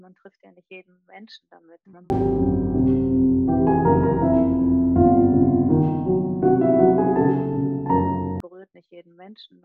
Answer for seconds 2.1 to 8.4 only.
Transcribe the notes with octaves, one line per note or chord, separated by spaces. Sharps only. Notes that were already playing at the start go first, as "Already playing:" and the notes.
Already playing: G#1 D3 F#3 G4 G5
F#2
C3
F2
E3 G4 G5
G#4 G#5
F#1 A#4 A#5
A#4 A#5
F2 E4 E5
F2
G1 F4 F5
C#3
D#3
F#3
C3 F#4 F#5
E4 E5
F#3 F#4 F#5
G#4 G#5
C#3 A4 A5
C#3
A5
F#2 A#4 A#5